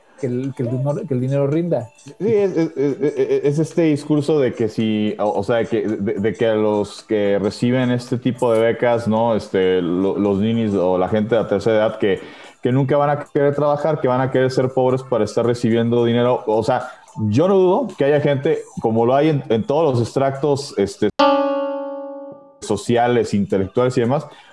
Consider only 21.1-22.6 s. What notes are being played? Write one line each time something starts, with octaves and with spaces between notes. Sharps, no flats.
C#4 D4